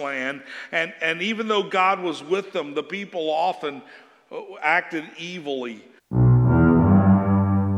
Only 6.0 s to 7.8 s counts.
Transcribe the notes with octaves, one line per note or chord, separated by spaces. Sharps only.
B1
E2
G2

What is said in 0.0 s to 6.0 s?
land. And, and even though God was with them, the people often acted evilly